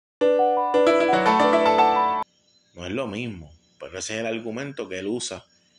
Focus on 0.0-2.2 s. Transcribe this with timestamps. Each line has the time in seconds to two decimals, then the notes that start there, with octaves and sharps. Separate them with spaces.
0.21 D4 B4
0.39 F#5
0.57 B5
0.74 D4 B4
0.87 E4 B4
1.00 E4
1.09 F#3 F#4 F#5
1.26 A3 A4 B5
1.40 D4 B4 D5
1.53 E4 E5
1.61 A4 B4 A5
1.78 A4 F#5 A5
1.96 B5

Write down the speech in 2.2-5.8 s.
No es lo mismo, pero ese es el argumento que él usa